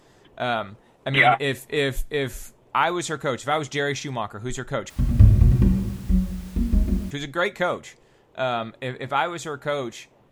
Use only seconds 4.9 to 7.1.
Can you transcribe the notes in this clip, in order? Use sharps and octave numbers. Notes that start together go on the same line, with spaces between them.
B2
A#2
G#2
A#2
A#2
B2
F#3
F#3
A#3
G#3
F#3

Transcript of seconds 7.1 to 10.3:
who's a great coach, um, if if I was her coach,